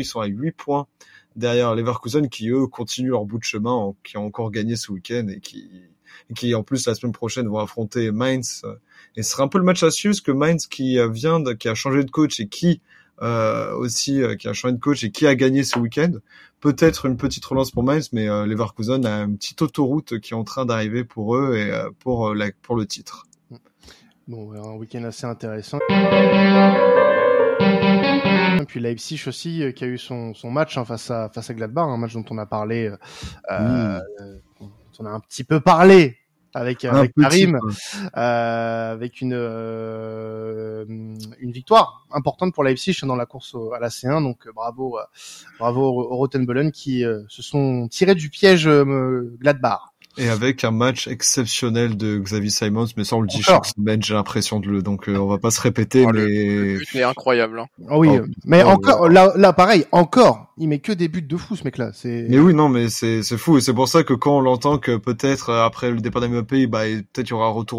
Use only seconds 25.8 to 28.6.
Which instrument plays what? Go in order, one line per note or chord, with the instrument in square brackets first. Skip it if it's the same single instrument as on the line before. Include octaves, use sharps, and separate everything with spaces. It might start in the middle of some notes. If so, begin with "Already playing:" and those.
Already playing: [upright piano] A#4 C5
[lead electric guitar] G3
[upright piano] D5
[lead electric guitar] G3 [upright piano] B4 C#5
[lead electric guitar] G3
[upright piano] C5 D5
B4 C#5
C5 D5
C5
B4 C#5
A#4 C5
[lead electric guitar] G3
G3
C#4
G3
F#3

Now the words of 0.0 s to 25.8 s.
sont à 8 points derrière Leverkusen qui eux continuent leur bout de chemin, qui ont encore gagné ce week-end et qui qui en plus la semaine prochaine vont affronter Mainz. Et ce sera un peu le match à suivre, parce que Mainz qui euh, vient, de, qui a changé de coach et qui aussi euh, qui a changé de coach et qui a gagné ce week-end. Peut-être une petite relance pour Mainz, mais euh, Leverkusen a une petite autoroute qui est en train d'arriver pour eux et euh, pour euh, la, pour le titre. Bon, un week-end assez intéressant.